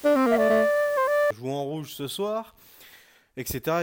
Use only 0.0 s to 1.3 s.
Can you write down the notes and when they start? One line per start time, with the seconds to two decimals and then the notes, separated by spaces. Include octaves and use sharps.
0.05 D4
0.16 C4
0.26 A#3 E5
0.37 A3 D5
0.50 A3
0.97 C5
1.08 D5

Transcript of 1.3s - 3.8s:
jouent en rouge ce soir, etc.